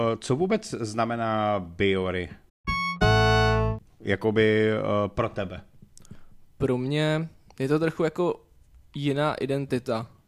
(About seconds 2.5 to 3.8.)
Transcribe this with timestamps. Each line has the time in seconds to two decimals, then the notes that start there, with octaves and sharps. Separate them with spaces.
2.68 F3 C#6
3.02 A1 A3 F#5